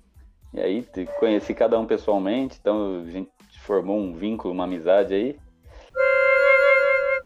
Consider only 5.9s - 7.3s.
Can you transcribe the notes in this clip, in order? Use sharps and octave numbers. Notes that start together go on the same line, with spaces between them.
C5 C#5 F6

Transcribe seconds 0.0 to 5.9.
E aí, conheci cada um pessoalmente, então a gente formou um vínculo, uma amizade aí.